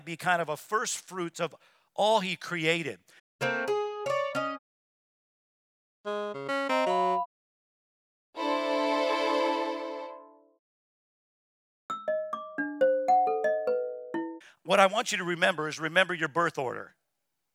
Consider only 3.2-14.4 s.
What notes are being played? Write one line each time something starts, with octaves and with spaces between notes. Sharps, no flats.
A3 A#3 C4
G#4
C#5 D5
C#4 D#5
G#3
C#3
C#4
C4 D#5 A#5
F#3 F5 B5
D4 E4 A4 C5
E6
D#5
D6
D4
C5
F#5
A4
D#5
B4
E4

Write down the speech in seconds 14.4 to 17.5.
What I want you to remember is remember your birth order.